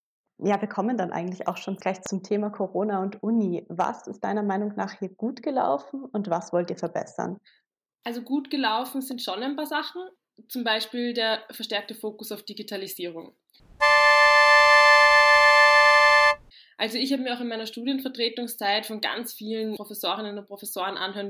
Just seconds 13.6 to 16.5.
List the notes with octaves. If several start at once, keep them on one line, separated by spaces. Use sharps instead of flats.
D5 A5 C6